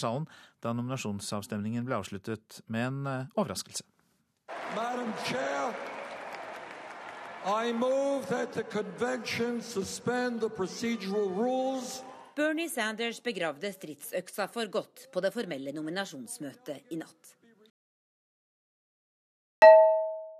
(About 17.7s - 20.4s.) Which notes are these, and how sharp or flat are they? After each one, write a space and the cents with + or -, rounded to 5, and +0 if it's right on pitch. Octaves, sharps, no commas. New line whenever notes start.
D#5 +45 A5 +0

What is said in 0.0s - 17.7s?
salen da nominasjonsavstemningen ble avsluttet med en eh, overraskelse. Madam Chair, I move that the convention suspend the procedural rules Bernie Sanders begravde stridsøksa for godt på det formelle nominasjonsmøtet i natt.